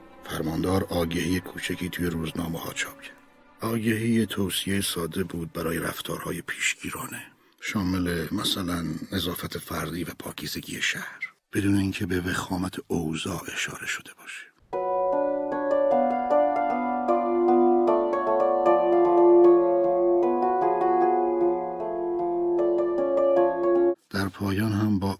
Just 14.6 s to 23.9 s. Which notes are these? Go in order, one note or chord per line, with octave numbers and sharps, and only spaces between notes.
F#3 B4
D4
D4 C#5
D5
B3 F5
F5
D4 D5
F5
B3
F4 D5
B3
A3 D5
C#5
A3
D5
F3 D5
F5
F3
D5
F3 C#5
F3
B3 B4
F#4
F3 G#4
F#4
F3 G#4
F3
A3
F3
A3 D5
D5
C#4 D5
D5
F3 C#5
C#5
C#4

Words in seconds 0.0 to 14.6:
فرماندار آگهی کوچکی توی روزنامه ها چاپ کرد. آگهی توصیه ساده بود برای رفتارهای پیشگیرانه. شامل مثلا نظافت فردی و پاکیزگی شهر. بدون اینکه به وخامت اوضاع اشاره شده باشه.